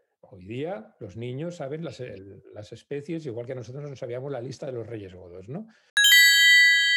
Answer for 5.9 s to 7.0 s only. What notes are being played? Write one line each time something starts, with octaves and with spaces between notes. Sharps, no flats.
G#6
G7
B6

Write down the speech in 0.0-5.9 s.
Hoy día los niños saben las, las, especies, igual que nosotros no sabíamos la lista de los reyes godos, ¿no?